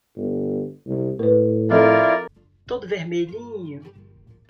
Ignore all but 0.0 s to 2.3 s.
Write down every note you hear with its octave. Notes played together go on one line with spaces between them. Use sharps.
G1
C2
A2 A#4 B4
F3 C4 E4 F4 A4 A#4 D5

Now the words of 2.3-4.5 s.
todo vermelhinho.